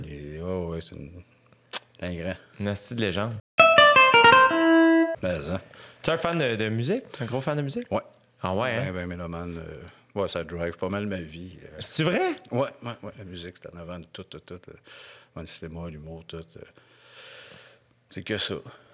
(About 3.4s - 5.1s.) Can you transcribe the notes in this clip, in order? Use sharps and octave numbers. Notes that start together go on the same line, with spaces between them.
E5
D5
C5
A#4
A#4
C5
E4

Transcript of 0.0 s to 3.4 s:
Il ouais, ouais, c'est une. Un grand. Une hostie de légende.